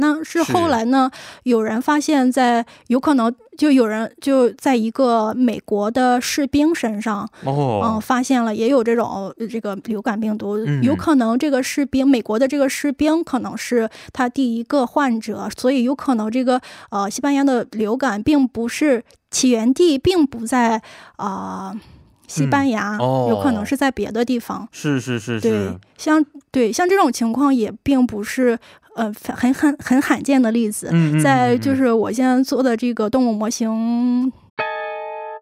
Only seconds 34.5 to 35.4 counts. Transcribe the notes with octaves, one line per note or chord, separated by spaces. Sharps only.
A4 D#5 G#5 A5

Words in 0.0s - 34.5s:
那是是后来呢，有人发现在，有可能就有人就在一个美国的士兵身上，嗯，哦，发现了也有这种呃这个流感病毒，嗯。有可能这个士兵，美国的这个士兵可能是他第一个患者，所以有可能这个呃西班牙的流感并不是起源地，并不在啊、呃西班牙、嗯哦有可能是在别的地方。是是是对，，像对像这种情况也并不是呃很很很罕见的例子，嗯，嗯在就是我现在做的这个动物模型